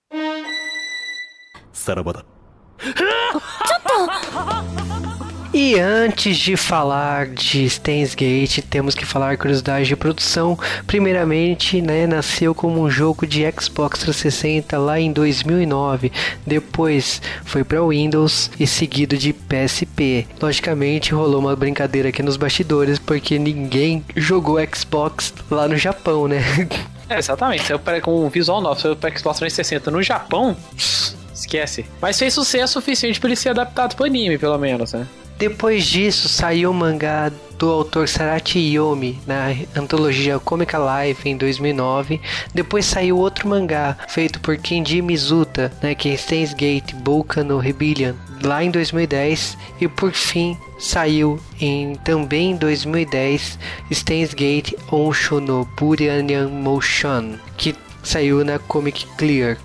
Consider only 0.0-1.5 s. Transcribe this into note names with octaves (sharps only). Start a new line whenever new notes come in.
D#4
B6